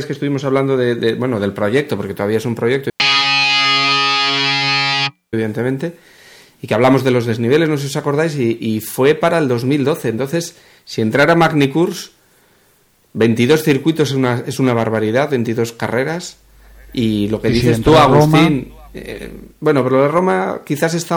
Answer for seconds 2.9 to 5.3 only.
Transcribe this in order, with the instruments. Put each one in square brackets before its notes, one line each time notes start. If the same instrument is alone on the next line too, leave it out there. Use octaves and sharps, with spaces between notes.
[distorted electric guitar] C#3 G#4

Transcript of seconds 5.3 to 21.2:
evidentemente. Y que hablamos de los desniveles, no sé si os acordáis, y, y fue para el 2012. Entonces, si entrara Magnicurs, 22 circuitos es una, es una barbaridad, 22 carreras. Y lo que Y si dices tú, Roma- Agustín, eh, bueno, pero lo de Roma quizás está